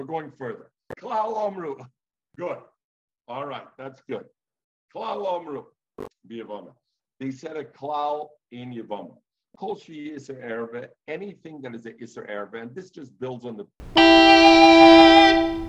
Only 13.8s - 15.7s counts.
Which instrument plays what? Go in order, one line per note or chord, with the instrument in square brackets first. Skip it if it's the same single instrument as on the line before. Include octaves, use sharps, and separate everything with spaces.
[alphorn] E4 [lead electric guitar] G4